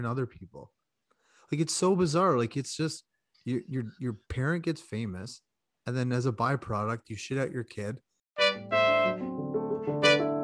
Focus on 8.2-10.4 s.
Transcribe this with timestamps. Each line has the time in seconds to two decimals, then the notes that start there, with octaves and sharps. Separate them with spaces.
8.38 G3 B4 D5
8.55 A2
8.72 A2 C5 E5
8.88 D4
9.05 F#3
9.21 C4
9.38 D3
9.54 A3
9.71 A3
9.87 D3
10.03 D3 B4 D5
10.20 E4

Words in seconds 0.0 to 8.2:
and other people. Like it's so bizarre. Like it's just your your your parent gets famous, and then as a byproduct, you shit out your kid.